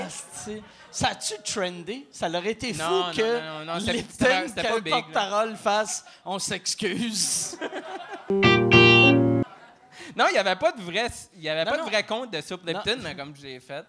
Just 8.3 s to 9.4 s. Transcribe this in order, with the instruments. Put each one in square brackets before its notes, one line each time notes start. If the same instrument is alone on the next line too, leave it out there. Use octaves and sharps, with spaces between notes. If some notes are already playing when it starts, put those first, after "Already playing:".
Already playing: [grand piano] G3
[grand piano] A#2 [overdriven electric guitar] G4
[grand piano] A#2 [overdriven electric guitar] G4
[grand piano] C#4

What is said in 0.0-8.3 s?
Asti. Ça a-tu trendé? Ça aurait été fou Non, non, que non, non, non, c'était- Lipton, c'était- c'était que pas le big, là. porte-parole fasse «On s'excuse